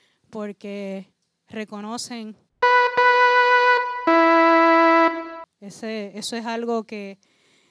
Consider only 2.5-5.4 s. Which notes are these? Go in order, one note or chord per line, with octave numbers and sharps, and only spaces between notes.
B4
B4
E4